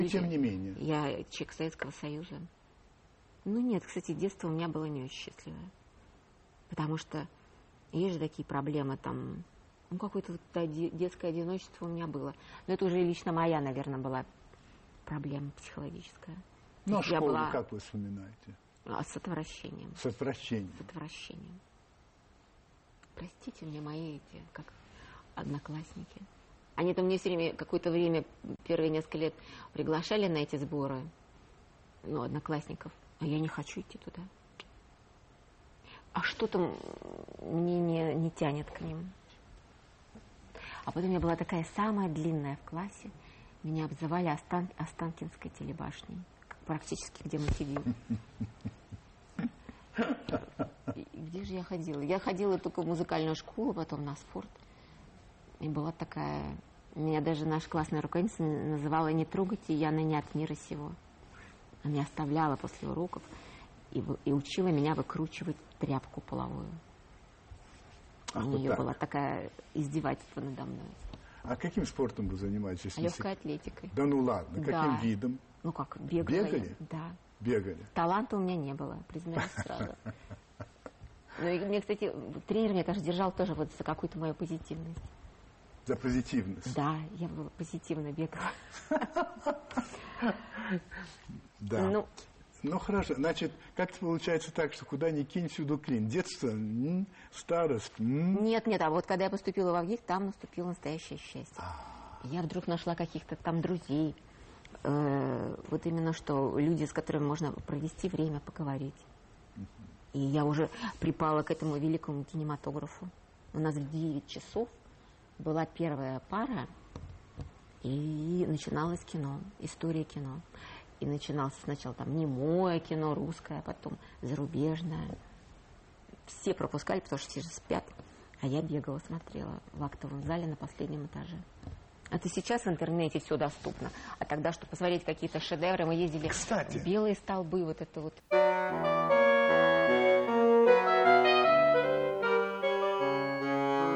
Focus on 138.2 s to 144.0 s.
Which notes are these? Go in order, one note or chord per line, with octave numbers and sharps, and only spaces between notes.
F#3 D5
E2
D5
A#3 C#5
E2
B2
A#3
F#3 B4
E5
B2 F5
D#5
D2 E5
B4
G3 C5
G3 A#4
G3 C#5
D5
C#3 C#5
C#3
E3